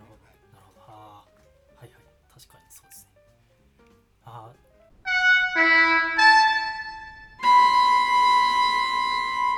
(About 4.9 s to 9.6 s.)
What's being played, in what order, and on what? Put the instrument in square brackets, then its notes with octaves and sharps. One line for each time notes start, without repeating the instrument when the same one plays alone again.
[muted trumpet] F#5
E4
A5
[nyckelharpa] B5 C6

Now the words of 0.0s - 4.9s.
なるほど。なるほど。あはいはい。確かにそうですね。あ